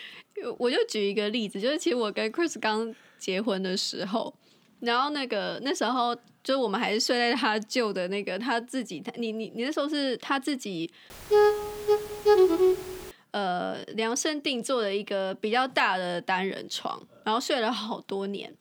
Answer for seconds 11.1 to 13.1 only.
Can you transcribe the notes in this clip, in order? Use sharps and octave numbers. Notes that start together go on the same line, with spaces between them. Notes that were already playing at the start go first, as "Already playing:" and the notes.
G#4
G#4
G#4
F#4
E4
F#4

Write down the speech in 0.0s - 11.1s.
我就举一个例子，就是其实我跟 Chris 刚结婚的时候，然后那个那时候就我们还是睡在他旧的那个他自己，他你你你那时候是他自己